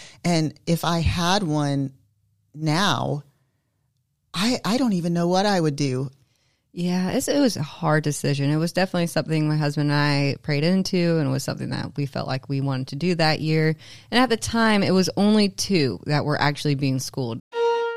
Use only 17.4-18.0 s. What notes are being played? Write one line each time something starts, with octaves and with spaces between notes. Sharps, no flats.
A#4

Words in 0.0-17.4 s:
And if I had one now, I I don't even know what I would do. Yeah, it's, it was a hard decision. It was definitely something my husband and I prayed into, and it was something that we felt like we wanted to do that year. And at the time, it was only two that were actually being schooled.